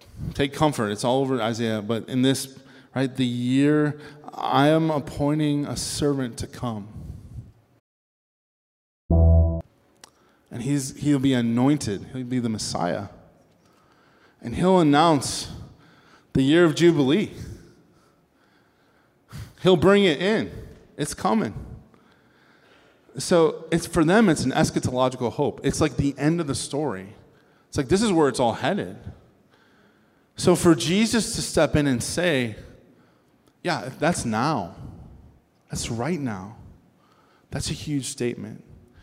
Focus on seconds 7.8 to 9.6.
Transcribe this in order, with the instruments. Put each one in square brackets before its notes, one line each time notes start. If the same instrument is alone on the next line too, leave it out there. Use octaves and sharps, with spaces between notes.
[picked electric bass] E2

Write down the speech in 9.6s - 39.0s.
And he's, he'll be anointed, he'll be the Messiah. And he'll announce the year of Jubilee. He'll bring it in. It's coming. So it's for them, it's an eschatological hope. It's like the end of the story. It's like this is where it's all headed. So for Jesus to step in and say, yeah, that's now. That's right now. That's a huge statement.